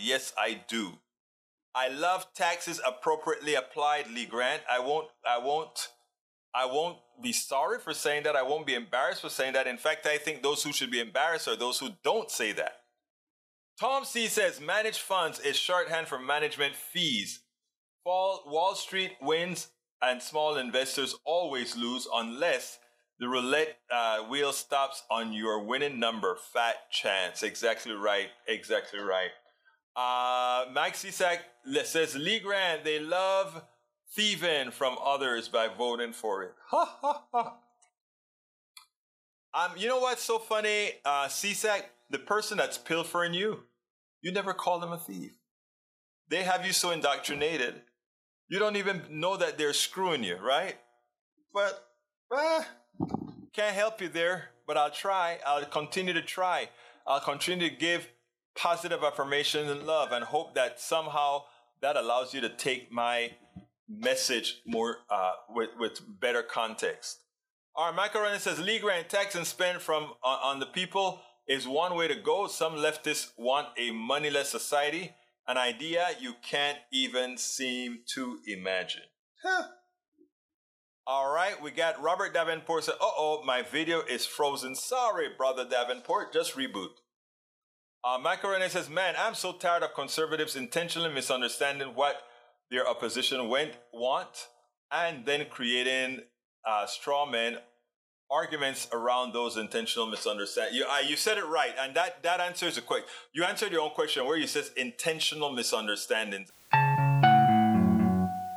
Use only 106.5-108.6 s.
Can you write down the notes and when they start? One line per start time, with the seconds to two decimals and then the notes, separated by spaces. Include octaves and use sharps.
106.73 C#3 A5
106.98 C#3
107.23 A2 F#5
107.48 A2
107.74 F#2
107.99 F#2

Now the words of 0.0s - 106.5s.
Yes, I do. I love taxes appropriately applied, Lee Grant. I won't, I won't, I won't be sorry for saying that. I won't be embarrassed for saying that. In fact, I think those who should be embarrassed are those who don't say that. Tom C says managed funds is shorthand for management fees. Fall Wall Street wins and small investors always lose unless the roulette uh, wheel stops on your winning number. Fat chance. Exactly right. Exactly right. Uh, Mike Cisak says Lee Grant, they love thieving from others by voting for it. Ha ha ha. Um, you know what's so funny? Uh, Cisak, the person that's pilfering you, you never call them a thief. They have you so indoctrinated you don't even know that they're screwing you, right? But, eh, can't help you there, but I'll try. I'll continue to try. I'll continue to give positive affirmations and love and hope that somehow that allows you to take my message more uh, with, with better context. All right, Michael says Lee Grant tax and spend from uh, on the people is one way to go. Some leftists want a moneyless society an idea you can't even seem to imagine. Huh. All right, we got Robert Davenport said, uh oh, my video is frozen. Sorry, brother Davenport, just reboot. Uh, Michael Rene says, man, I'm so tired of conservatives intentionally misunderstanding what their opposition went, want and then creating uh, straw men arguments around those intentional misunderstandings. You, you said it right, and that that answers the question. You answered your own question where you says intentional misunderstandings.